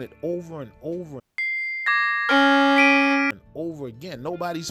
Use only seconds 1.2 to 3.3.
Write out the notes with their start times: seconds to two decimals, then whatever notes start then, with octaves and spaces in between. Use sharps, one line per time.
1.38 C7
1.86 D6 G#6 A#6
2.29 C#4 F6
2.76 B6 D7 D#7